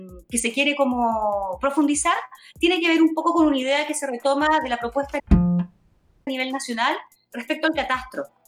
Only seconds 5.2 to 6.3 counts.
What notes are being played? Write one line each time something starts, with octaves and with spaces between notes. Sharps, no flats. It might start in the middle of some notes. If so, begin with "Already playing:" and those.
F3